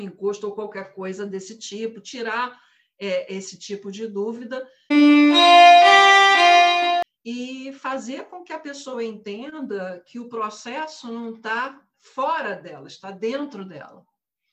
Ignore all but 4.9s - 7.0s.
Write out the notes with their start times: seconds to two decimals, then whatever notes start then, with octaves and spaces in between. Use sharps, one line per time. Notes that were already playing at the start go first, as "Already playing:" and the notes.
Already playing: D4
5.32 F4
5.83 G4
6.36 F4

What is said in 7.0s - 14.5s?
e fazer com que a pessoa entenda que o processo não está fora dela, está dentro dela.